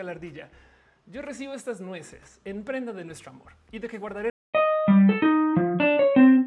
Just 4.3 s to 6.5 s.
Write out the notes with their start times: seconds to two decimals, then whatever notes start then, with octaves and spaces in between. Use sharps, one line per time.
4.55 D#5
4.88 G3
5.09 A4
5.22 D#4
5.56 F3
5.80 D4
5.99 C#5
6.16 C4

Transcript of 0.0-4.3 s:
la ardilla. Yo recibo estas nueces en prenda de nuestro amor y de que guardaré